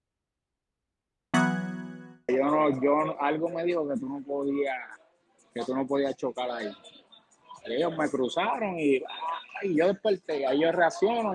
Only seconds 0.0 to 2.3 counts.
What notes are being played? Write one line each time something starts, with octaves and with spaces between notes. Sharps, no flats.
E3 F#3 B3 F#4 F#6 G#6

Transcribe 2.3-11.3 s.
yo no, yo algo me dijo que tú no podías, que tú no podías chocar ahí. Ellos me cruzaron y, yo desperté, ahí yo reacciono